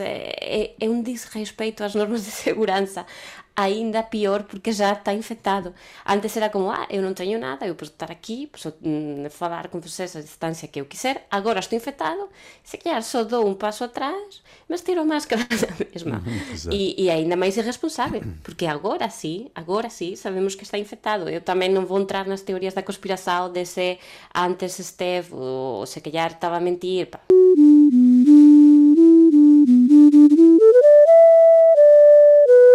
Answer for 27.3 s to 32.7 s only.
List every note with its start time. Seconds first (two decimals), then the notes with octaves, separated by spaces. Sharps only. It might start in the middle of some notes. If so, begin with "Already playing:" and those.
Already playing: F#4
27.56 D4
27.91 B3
28.26 D4
28.96 E4
29.31 D4
29.66 B3
29.89 D4
30.12 D4
30.30 D4
30.37 E4
30.60 A4
30.73 B4
30.82 D5
31.06 E5
31.76 D5
32.47 B4